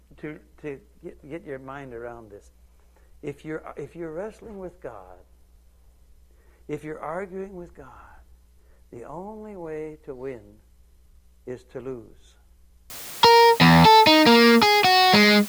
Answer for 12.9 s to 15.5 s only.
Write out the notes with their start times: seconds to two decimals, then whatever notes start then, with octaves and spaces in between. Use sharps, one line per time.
13.24 A#4
13.61 E2
13.85 A4
14.07 D#4
14.26 A#3
14.63 G#4
14.84 F#4
15.13 G#3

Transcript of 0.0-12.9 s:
to, to get, get your mind around this. If you're, if you're wrestling with God, if you're arguing with God, the only way to win is to lose